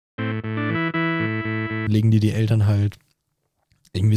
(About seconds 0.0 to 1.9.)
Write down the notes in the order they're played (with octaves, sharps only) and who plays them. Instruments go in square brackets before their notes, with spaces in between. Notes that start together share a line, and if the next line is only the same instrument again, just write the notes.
[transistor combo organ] A2 C4
A2
D4
E3
E4
E3 E4
A2
A2
A2